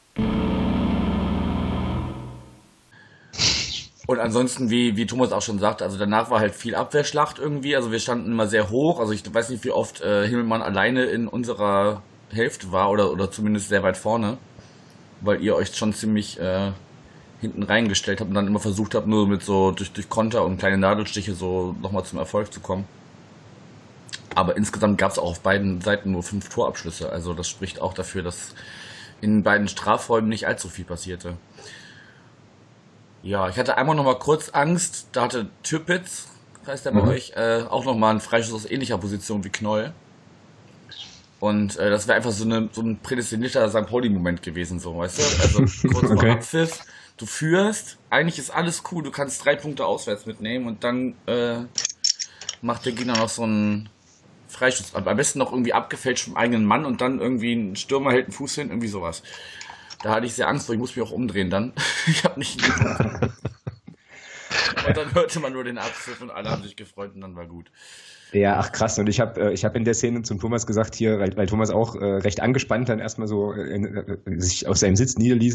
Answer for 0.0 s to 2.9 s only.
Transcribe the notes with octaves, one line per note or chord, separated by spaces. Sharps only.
E1 B1 A3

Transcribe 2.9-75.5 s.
Und ansonsten, wie, wie Thomas auch schon sagt, also danach war halt viel Abwehrschlacht irgendwie. Also wir standen immer sehr hoch. Also ich weiß nicht, wie oft äh, Himmelmann alleine in unserer Hälfte war oder, oder zumindest sehr weit vorne. Weil ihr euch schon ziemlich äh, hinten reingestellt habt und dann immer versucht habt, nur mit so durch, durch Konter und kleine Nadelstiche so nochmal zum Erfolg zu kommen. Aber insgesamt gab es auch auf beiden Seiten nur fünf Torabschlüsse. Also das spricht auch dafür, dass in beiden Strafräumen nicht allzu viel passierte. Ja, ich hatte einmal noch mal kurz Angst. Da hatte Türpitz, heißt der bei mhm. euch, äh, auch noch mal einen Freischuss aus ähnlicher Position wie Knoll. Und äh, das wäre einfach so, eine, so ein prädestinierter St. Pauli-Moment gewesen, so, weißt du? Also kurz okay. vor Abpfiff, du führst, eigentlich ist alles cool, du kannst drei Punkte auswärts mitnehmen und dann äh, macht der Gegner noch so einen Freischuss. Am besten noch irgendwie abgefälscht vom eigenen Mann und dann irgendwie ein Stürmer hält einen Fuß hin, irgendwie sowas. Da hatte ich sehr Angst vor, ich muss mich auch umdrehen dann. ich habe nicht. und dann hörte man nur den Abpfiff und alle haben sich gefreut und dann war gut. Ja, ach krass. Und ich habe äh, ich hab in der Szene zum Thomas gesagt hier, weil, weil Thomas auch äh, recht angespannt dann erstmal so äh, äh, sich aus seinem Sitz niederließ.